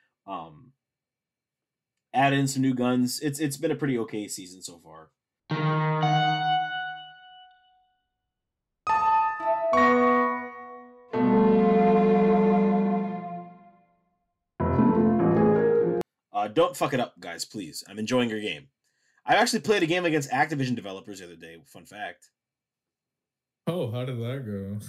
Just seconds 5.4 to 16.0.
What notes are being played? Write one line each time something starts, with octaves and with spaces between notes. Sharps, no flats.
D#3
F#5
A5 D#6
E4 E5
B3 C#6 A#6
B2 F3 G3 A3 F4 A4
F1
A3
F4
A1
G#4
A#4
F3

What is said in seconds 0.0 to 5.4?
Um add in some new guns. It's it's been a pretty okay season so far.